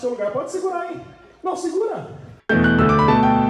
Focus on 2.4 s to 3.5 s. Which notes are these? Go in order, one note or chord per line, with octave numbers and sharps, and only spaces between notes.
E2 B2 A3 G6
F#6
D2 D3 A3 E6
D6
B5
B2 A3 A5
G5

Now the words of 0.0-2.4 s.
seu lugar. Pode segurar aí. Não, segura.